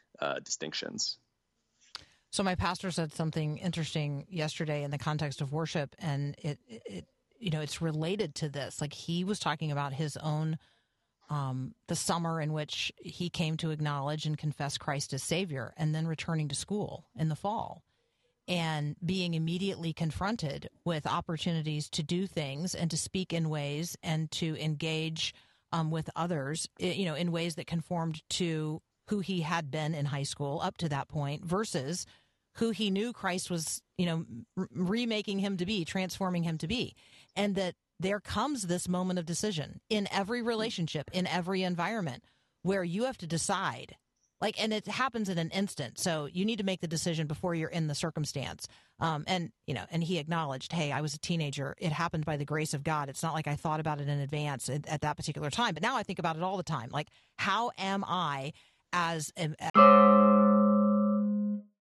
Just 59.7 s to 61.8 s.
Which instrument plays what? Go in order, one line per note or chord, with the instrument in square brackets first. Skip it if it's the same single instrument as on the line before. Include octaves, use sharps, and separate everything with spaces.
[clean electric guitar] G#3 C5 [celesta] C#5 D6 E6